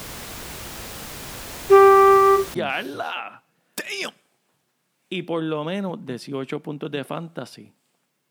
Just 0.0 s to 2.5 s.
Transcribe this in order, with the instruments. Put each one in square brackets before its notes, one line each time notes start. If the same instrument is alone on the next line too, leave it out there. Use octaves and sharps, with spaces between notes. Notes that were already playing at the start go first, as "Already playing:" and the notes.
[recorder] G4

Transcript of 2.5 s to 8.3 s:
yardas. Y por lo menos 18 puntos de fantasy